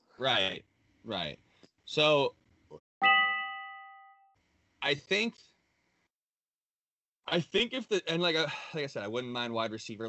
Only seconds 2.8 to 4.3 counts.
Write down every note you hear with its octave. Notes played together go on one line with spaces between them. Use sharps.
G5 D#6 B6 E7 F#7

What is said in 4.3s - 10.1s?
I think, I think if the and like uh, like I said, I wouldn't mind wide receiver.